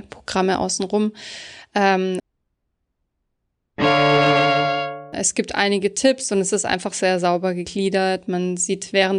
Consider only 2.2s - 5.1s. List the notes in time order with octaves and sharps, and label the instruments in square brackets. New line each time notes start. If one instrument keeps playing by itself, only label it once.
[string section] D3 [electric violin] C#5 F5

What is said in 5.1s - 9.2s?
es gibt einige Tipps und es ist einfach sehr sauber gegliedert. Man sieht während